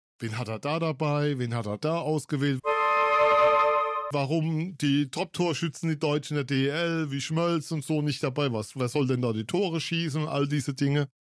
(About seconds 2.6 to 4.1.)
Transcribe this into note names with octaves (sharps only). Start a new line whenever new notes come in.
A4 D5 C6 D#6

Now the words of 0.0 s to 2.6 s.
Wen hat er da dabei? Wen hat er da ausgewählt?